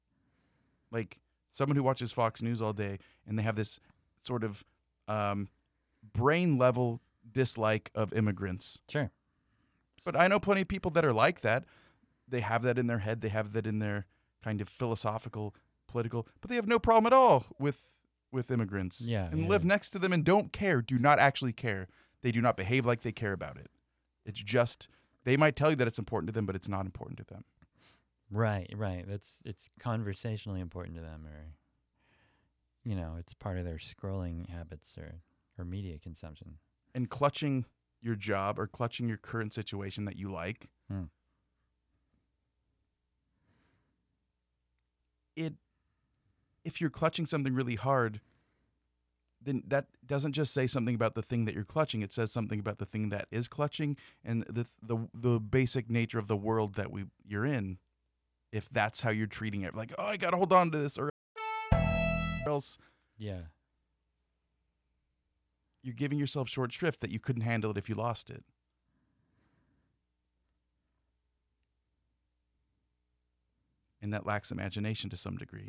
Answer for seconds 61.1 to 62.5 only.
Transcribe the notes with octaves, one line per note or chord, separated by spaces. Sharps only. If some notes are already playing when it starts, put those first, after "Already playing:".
A4
E1 E5